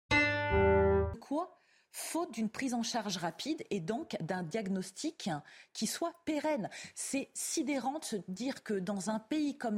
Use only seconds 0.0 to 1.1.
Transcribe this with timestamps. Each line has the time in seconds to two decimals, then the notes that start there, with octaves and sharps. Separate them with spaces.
0.11 G#2 D4
0.51 E2 G#2 G3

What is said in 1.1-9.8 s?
quoi? Faute d'une prise en charge rapide et donc d'un diagnostic qui soit pérenne. C'est sidérant de se dire que dans un pays comme